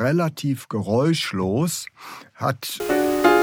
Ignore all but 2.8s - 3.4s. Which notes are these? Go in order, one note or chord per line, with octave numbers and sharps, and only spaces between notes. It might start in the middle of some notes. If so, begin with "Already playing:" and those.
Already playing: F4 G#4
D4 F#4
F4 G#4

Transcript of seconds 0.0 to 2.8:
relativ geräuschlos hat